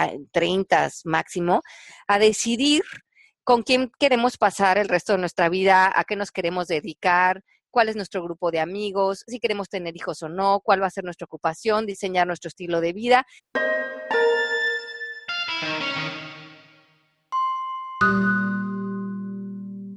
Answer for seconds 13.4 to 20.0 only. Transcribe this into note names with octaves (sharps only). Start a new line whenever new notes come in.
C5 D#5
A#4 A#5 A6
F5
E4
D#3
C#4
D#3
C6
A#2 G3 D#6 F#6